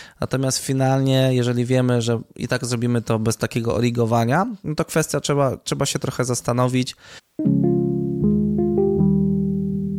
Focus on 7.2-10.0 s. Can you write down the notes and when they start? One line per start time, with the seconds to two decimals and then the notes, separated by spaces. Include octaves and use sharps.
7.39 D#4
7.45 C#2 C#3 F3 G#3 C#4
7.64 F4
8.21 D#2 D#3 G#3
8.58 F4
8.78 G4
8.96 D#2 D#3 G3